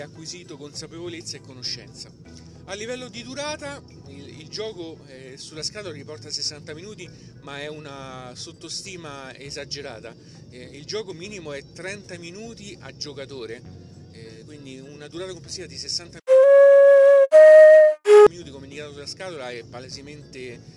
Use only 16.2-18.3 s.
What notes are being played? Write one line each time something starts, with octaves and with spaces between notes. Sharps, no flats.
C5
C#5
D#5
G#4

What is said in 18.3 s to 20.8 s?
minuti come indicato sulla scatola è palesemente